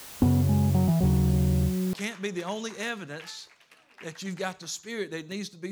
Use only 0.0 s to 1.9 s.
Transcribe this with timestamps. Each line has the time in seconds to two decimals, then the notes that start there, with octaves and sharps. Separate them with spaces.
0.22 F#2 C#3 B3
0.49 G#3
0.74 F#3
0.88 E3
1.00 D#2 C#3 F#3